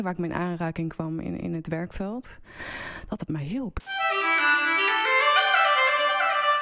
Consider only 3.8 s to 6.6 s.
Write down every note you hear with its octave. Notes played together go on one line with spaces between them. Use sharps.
G5
E5
G4
E4
D4
D4
E4
G4
A4
C5
D5
G5
E5
D5
C5
D5
D5
G5
E5
D5
D5